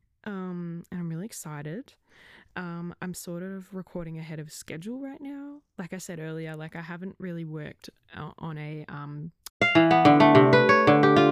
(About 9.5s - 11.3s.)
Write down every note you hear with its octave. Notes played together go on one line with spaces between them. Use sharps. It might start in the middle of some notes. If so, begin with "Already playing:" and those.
F5
E3
B3
D3
A3
C3
B4
C#5
D3
G4
F4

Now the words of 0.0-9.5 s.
Um, and I'm really excited. Um, I'm sort of recording ahead of schedule right now. Like I said earlier, like I haven't really worked on a um,